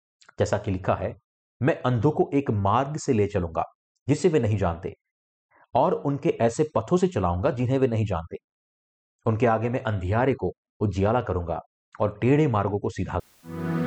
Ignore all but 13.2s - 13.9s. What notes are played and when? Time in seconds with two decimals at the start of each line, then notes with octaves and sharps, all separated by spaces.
13.42 F#2 E3 B3